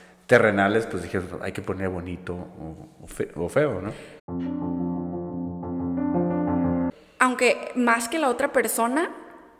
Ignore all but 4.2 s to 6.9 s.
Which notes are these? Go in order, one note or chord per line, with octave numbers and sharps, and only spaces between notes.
F2
D4
F2
F3
F3
F3
F2
F2
F2
F2
D4
F3
D4
F2
F2